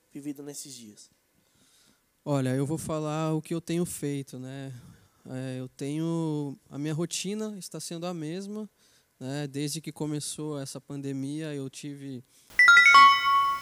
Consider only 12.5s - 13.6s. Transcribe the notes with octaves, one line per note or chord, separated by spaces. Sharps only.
B6
F6
B6
C#7
C#6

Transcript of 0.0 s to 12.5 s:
vivido nesses dias? Olha, eu vou falar o que eu tenho feito, né? É, eu tenho a minha rotina está sendo a mesma, né? Desde que começou essa pandemia, eu tive,